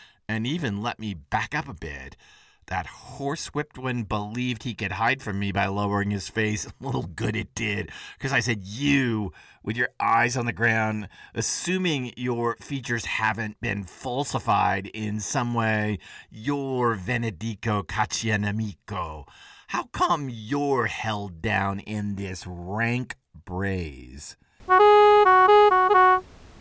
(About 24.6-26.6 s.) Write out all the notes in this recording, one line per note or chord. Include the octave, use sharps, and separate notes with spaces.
F#4
G#4
F#4
G#4
F#4
G#4
F#4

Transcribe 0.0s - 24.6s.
and even let me back up a bit. That horsewhipped one believed he could hide from me by lowering his face. Little good it did, because I said, You, with your eyes on the ground, assuming your features haven't been falsified in some way, you're Venedico Caccianamico. How come you're held down in this rank braze?